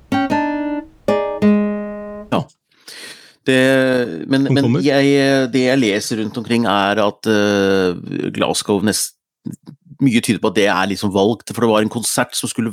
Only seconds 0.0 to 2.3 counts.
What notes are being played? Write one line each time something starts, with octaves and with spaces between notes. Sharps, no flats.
C#4 G5
D4 D#4
D#4 G#4 D5
G#3